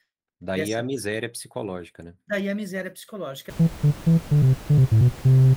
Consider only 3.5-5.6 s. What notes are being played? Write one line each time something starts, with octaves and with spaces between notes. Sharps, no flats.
E3
D3
E3
D3
C3
D3
C3
A2
B2
C3